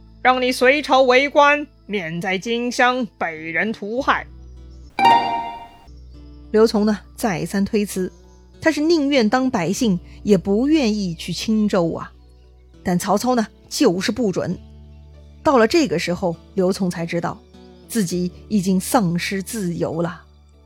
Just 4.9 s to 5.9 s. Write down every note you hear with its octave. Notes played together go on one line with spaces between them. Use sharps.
G5
A#5
F5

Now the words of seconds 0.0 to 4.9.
让你隋朝为官，免在荆襄被人屠害。”